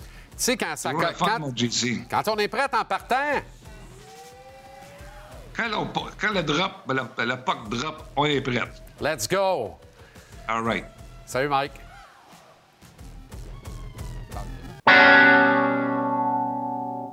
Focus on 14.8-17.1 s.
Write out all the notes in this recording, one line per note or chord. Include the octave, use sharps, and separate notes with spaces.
B2 G3 C#4 D4 F#4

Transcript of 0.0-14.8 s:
sais, quand, ça, quand, JC. quand on est prêt en partant, Quand, le drop, ben, le, le puck drop, on est prêt. let's go! All right. Salut, Mike.